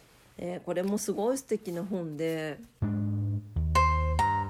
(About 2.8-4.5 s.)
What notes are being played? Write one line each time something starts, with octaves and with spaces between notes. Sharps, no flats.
G#2 G#3 D4
D#2
C5
G2 A#5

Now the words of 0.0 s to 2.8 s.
えー、これもすごい素敵な本で